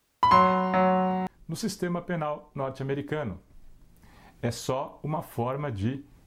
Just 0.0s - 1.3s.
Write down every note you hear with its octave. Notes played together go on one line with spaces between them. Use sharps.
B5
F#3 C6
F#3